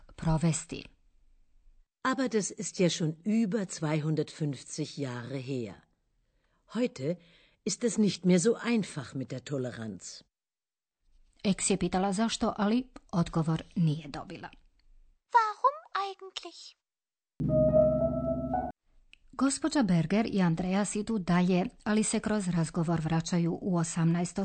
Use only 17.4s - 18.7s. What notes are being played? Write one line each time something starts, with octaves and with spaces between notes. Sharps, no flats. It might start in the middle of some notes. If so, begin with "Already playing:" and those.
Already playing: C2 C3 D#3 G#3 B3
D#5
D#5
E5
E5
E5
F#5